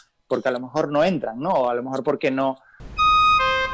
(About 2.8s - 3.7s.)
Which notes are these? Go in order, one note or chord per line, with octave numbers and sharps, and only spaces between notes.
D#6
C5